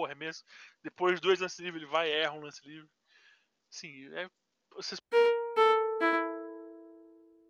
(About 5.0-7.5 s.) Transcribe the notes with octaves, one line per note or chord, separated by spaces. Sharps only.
A#4
A4
E4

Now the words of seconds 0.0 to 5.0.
arremesso. Depois dois lances livres, ele vai e erra um lance livre. Sim, é essas